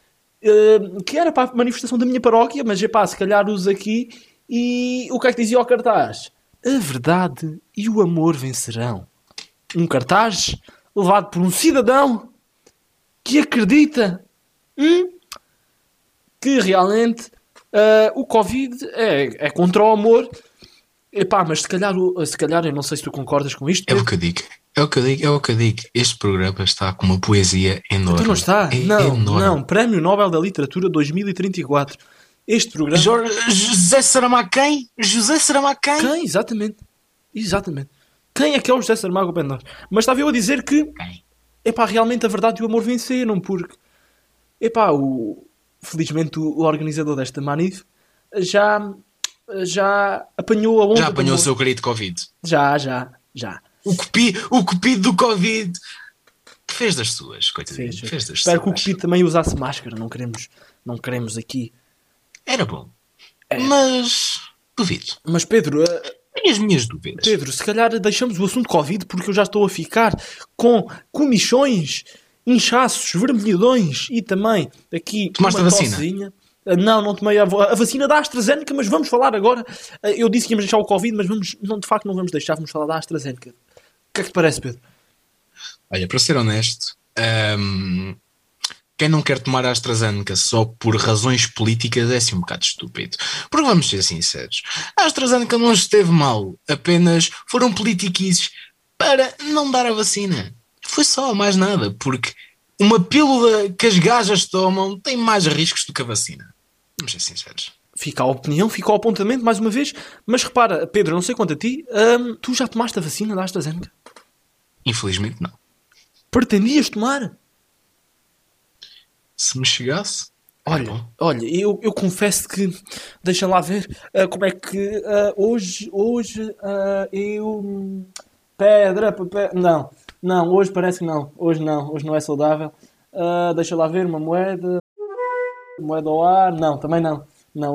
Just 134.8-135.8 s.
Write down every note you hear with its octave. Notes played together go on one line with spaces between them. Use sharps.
G#4
G4
B4